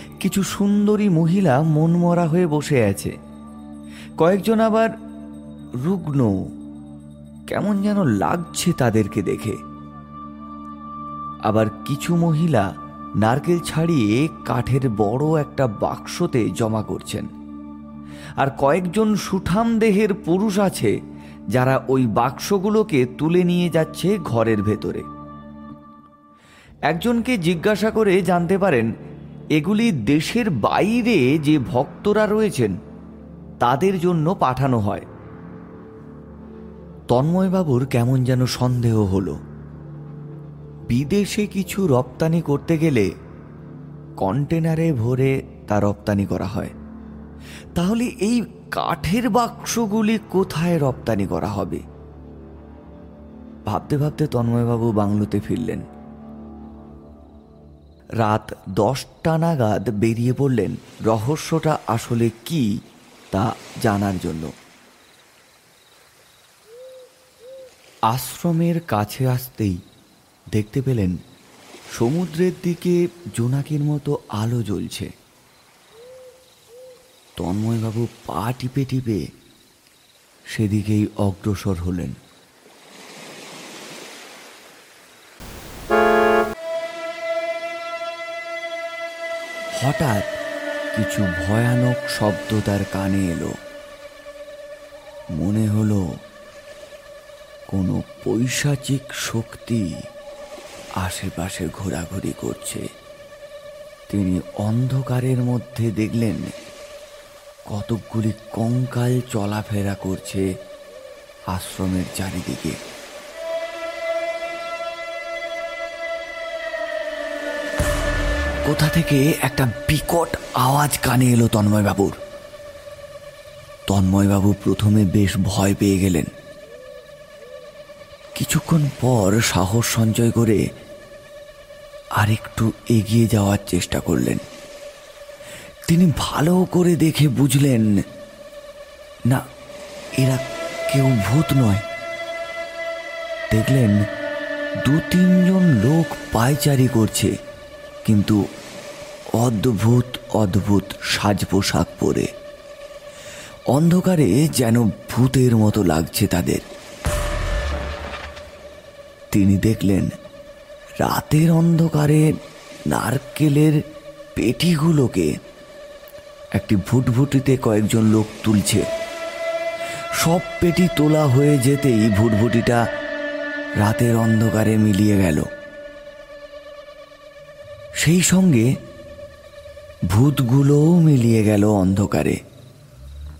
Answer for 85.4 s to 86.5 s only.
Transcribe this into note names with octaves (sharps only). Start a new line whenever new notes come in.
A3 F4 G#4 C#5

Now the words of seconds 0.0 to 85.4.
কিছু সুন্দরী মহিলা মনমরা হয়ে বসে আছে। কয়েকজন আবার রুগ্ন। কেমন যেন লাগছে তাদেরকে দেখে। আবার কিছু মহিলা নারকেল ছাড়িয়ে কাঠের বড় একটা বাক্সতে জমা করছেন। আর কয়েকজন সুঠাম দেহের পুরুষ আছে যারা ওই বাক্সগুলোকে তুলে নিয়ে যাচ্ছে ঘরের ভেতরে। একজনকে জিজ্ঞাসা করে জানতে পারেন, এগুলি দেশের বাইরে যে ভক্তরা রয়েছেন, তাদের জন্য পাঠানো হয়। তন্ময়বাবুর কেমন যেন সন্দেহ হলো। বিদেশে কিছু রপ্তানি করতে গেলে কন্টেনারে ভরে তা রপ্তানি করা হয়। তাহলে এই কাঠের বাক্সগুলি কোথায় রপ্তানি করা হবে? ভাবতে ভাবতে তন্ময়বাবু বাংলোতে ফিরলেন। রাত দশটা নাগাদ বেরিয়ে পড়লেন, রহস্যটা আসলে কি তা জানার জন্য। আশ্রমের কাছে আসতেই দেখতে পেলেন সমুদ্রের দিকে জোনাকির মতো আলো জ্বলছে। তন্ময়বাবু পা টিপে টিপে সেদিকেই অগ্রসর হলেন।